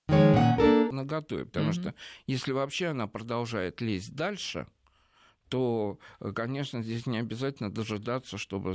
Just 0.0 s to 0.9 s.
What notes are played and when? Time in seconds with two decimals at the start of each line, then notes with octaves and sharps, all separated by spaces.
0.09 D#3 F3 G#3 C#5
0.34 A#2 D#3 C#4 F#5
0.58 A#3 D4 A4 A#4